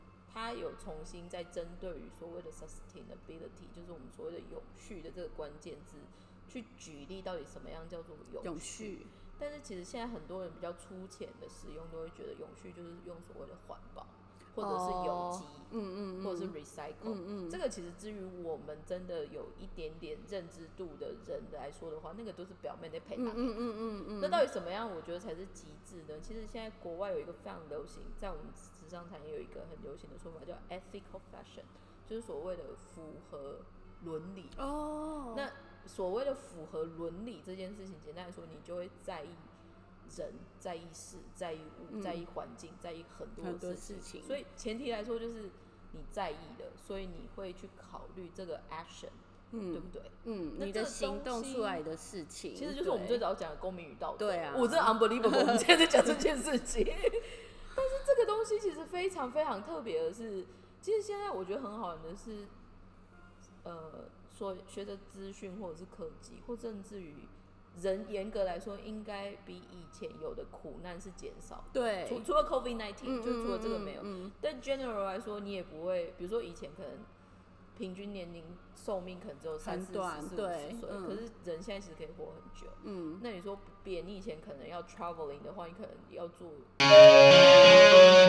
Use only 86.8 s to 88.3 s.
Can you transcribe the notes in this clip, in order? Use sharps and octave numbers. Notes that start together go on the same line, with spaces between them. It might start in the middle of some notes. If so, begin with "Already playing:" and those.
Already playing: C#3
D#5
C#5
F3
G#3
F#3